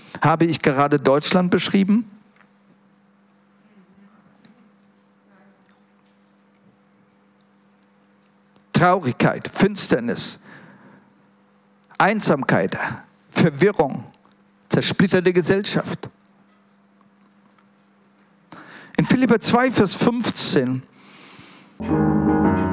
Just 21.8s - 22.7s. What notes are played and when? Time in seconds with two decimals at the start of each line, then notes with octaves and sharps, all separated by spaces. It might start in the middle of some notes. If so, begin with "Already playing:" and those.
Already playing: F1
21.89 D#2 D#3 G#3
22.07 F1
22.26 D#2 D#3 G#3
22.44 F#2